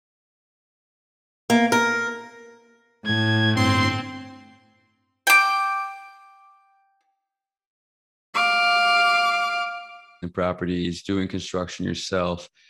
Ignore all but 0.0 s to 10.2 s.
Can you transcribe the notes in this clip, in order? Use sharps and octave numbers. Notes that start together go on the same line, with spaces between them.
A#3
A#4
A2 G#6
G1 C4 C6
G5 D6
F5 D6